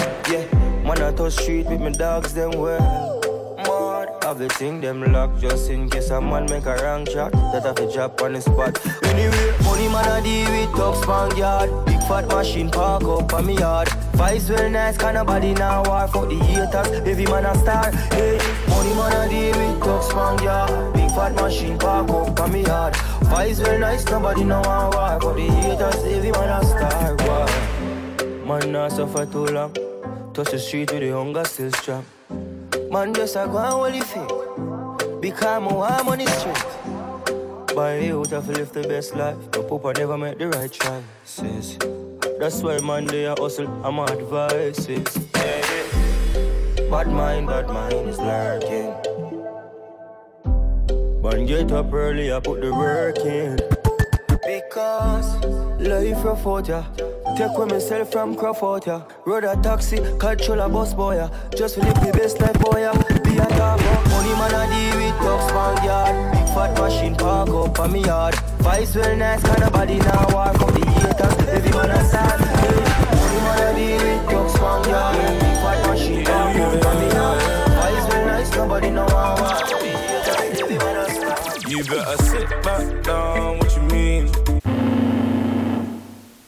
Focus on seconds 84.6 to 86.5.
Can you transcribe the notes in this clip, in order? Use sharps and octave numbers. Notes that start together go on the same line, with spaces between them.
G2 A#2 C4